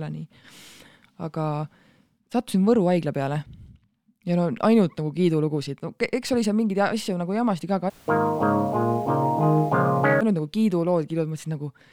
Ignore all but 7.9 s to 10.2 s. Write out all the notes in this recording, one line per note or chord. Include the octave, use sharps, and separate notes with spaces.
G#2 D#3 A#3 F4 A#4
G#2 C#3 A#3 D#4 A#4
A#2 G#3 F4 G#4
A#2 C#3 A#3 D#4 A#4
D#3 G#3 F4 G#4
A#2 C#3 F3 G#3 F4
D#3 G#3 C#4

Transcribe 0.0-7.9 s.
ole nii. aga sattusin Võru haigla peale ja no ainult nagu kiidulugusid, no eks oli seal mingeid asju nagu jamasti ka, aga